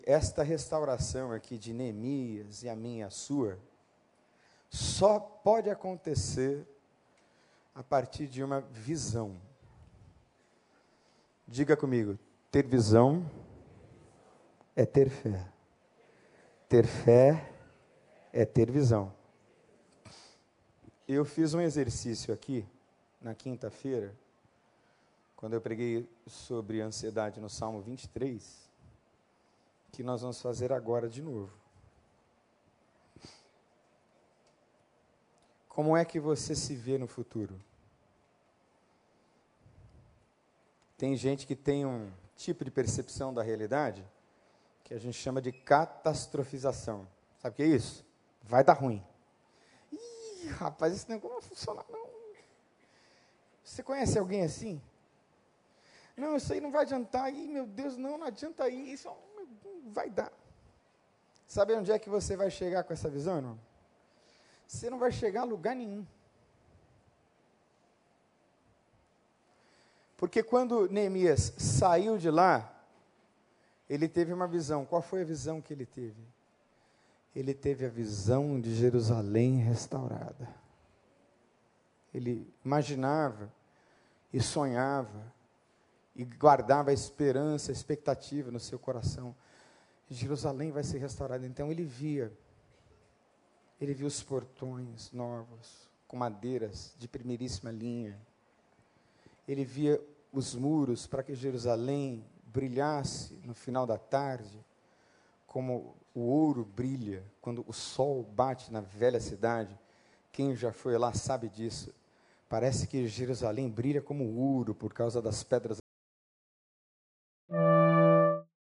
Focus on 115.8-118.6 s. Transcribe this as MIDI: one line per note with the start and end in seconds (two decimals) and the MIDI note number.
117.52 118.37 52
117.52 118.37 74